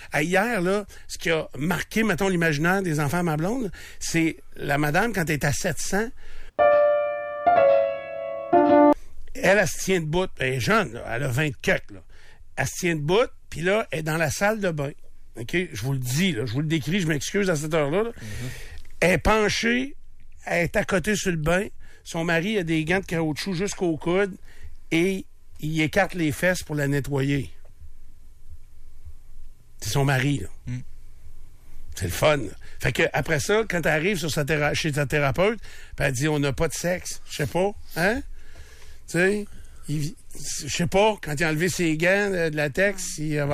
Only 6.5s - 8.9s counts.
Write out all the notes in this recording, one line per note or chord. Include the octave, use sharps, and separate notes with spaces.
D5 F5
F5
C#5 E5
D4 F4
D4 F4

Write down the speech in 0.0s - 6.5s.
À hier, là, ce qui a marqué, mettons, l'imaginaire des enfants à ma blonde, c'est la madame, quand elle est à 700,